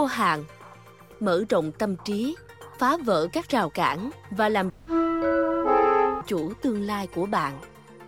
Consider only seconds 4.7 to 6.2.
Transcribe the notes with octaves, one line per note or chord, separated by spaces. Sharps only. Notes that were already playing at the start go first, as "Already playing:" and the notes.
E4
C#5 F#6
C4 G#4 A4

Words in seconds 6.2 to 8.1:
chủ tương lai của bạn.